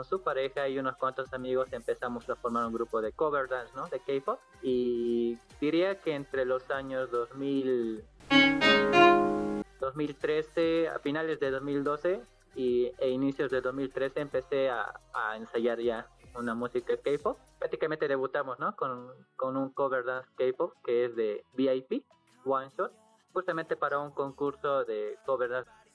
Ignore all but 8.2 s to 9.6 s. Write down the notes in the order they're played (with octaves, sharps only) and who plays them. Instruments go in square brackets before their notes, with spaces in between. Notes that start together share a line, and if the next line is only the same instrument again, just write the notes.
[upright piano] D#3 [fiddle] C#4
[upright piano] G#3 C#4 [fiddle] D#4
[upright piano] D#3 [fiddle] F4